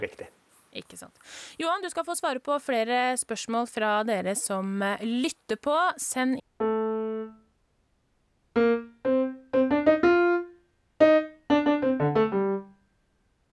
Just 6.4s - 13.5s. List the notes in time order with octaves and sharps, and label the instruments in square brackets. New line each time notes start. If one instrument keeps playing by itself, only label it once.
[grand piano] A3
A#3
C4
C4
D4
D#4
F4
D#4
D4
D4
C4
D3
A3
G3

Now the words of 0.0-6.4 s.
riktig. Ikke sant. Johan, du skal få svare på flere spørsmål fra dere som eh, lytter på. Send